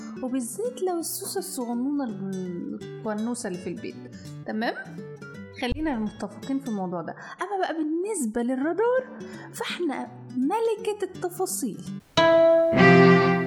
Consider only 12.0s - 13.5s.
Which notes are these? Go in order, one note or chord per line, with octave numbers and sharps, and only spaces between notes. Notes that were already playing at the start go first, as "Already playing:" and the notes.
E4
C3 F3 G4